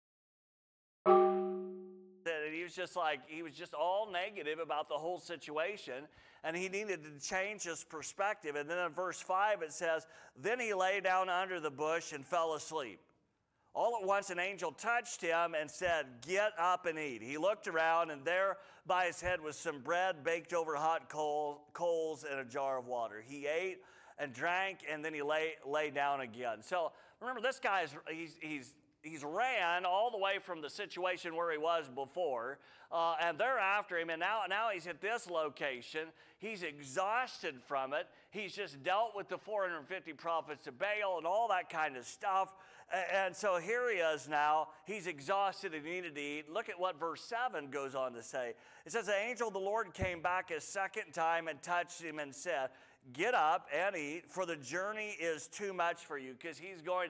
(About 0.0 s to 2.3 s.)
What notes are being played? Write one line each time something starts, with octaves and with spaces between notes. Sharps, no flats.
G3 F#4 G#4 G5 D6